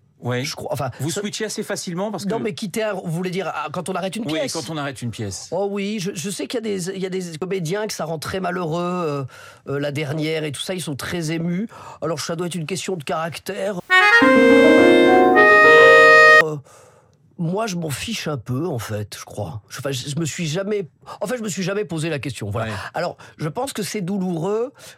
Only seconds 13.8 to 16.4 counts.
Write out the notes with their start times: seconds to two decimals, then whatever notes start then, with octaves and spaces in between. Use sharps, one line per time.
13.91 F#4
14.01 G#4
14.11 A#4
14.21 C4 C5
14.35 A#3
14.50 C#4
14.64 D#4
14.78 F4
15.07 F#4
15.35 G#4 D#5
15.50 G#4
15.64 A#4
15.78 C5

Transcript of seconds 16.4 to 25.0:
euh, moi, je m'en fiche un peu, en fait, je crois. Je, enfin, je, me suis jamais, en fait, je me suis jamais posé la question. Voilà. Ouais. Alors, je pense que c'est douloureux